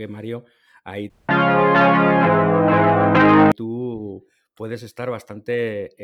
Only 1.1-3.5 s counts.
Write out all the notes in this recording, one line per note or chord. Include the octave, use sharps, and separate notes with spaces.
C#3 F3 G#3 C#4 F4
C#3 F3 G#3 C#4 F4
G#2 E3 G#3 C4
G#2 E3 G#3 C4
G#2 D#3 G#3 C4 D#4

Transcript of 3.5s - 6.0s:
tú puedes estar bastante